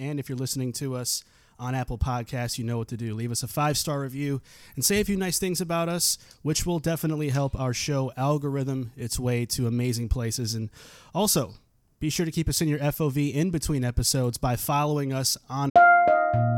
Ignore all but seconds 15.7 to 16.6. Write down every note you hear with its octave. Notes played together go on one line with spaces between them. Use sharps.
F5
D#5
A#2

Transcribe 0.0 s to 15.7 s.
And if you're listening to us on Apple Podcasts, you know what to do. Leave us a five star review and say a few nice things about us, which will definitely help our show algorithm its way to amazing places. And also, be sure to keep us in your FOV in between episodes by following us on